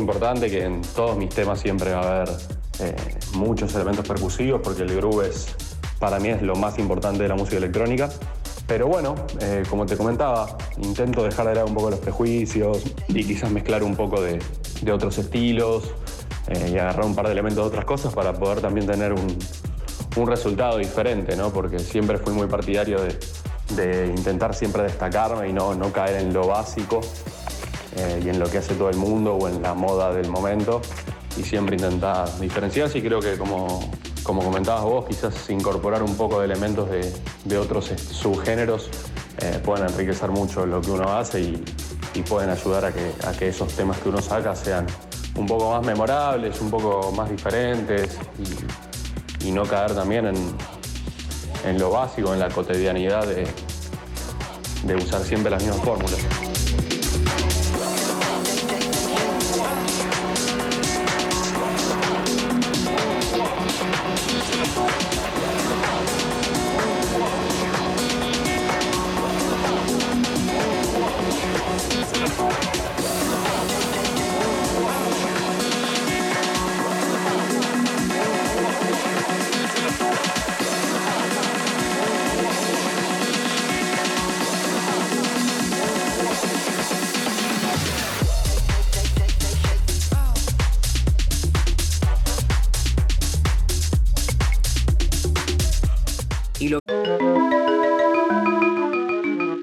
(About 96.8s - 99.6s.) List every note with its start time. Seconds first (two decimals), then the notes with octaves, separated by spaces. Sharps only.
96.89 G#3 B4
97.04 F3 G#4
97.20 F3 C4
97.35 C4 E4
97.51 D5
97.68 G#4
97.83 D5
97.99 D5
98.14 F4
98.30 G#3
98.46 F4
98.62 F4
98.77 D4 F4
98.93 B3 F4
99.09 G#3 F4
99.24 G#3 D4
99.34 F3
99.40 E3 F4